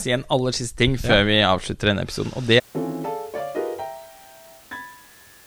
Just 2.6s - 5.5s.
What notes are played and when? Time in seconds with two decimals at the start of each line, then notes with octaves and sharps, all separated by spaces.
2.74 D#3 E3 C4 C#4 F4 A4
3.04 G#4 A4 D5 F5 A5
3.34 C#5 D5 F5 D6
3.55 F4 G4 G#4 A#4 B4 D#5
3.78 E5 G5 A#5
4.71 B5 G#6 A6